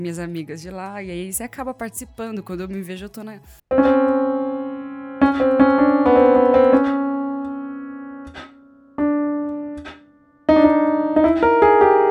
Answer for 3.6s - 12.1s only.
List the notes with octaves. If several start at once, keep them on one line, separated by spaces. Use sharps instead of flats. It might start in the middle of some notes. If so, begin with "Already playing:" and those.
C4
C#4
C4
C#4
C4
C#4
D4
B3
C4
B3
C4
C#4
D4
D#4
D4
D#4
D#4
E4
A#4
G#4
G4